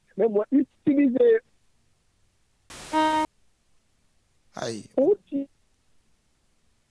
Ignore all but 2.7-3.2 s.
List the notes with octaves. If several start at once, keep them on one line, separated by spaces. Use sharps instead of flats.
D#4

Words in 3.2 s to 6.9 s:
Aïe. outils